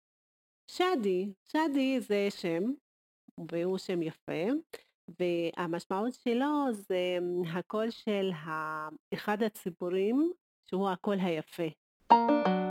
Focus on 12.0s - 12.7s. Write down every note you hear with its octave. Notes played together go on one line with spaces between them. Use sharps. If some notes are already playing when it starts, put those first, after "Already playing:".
A#3 A#5
D4
F#3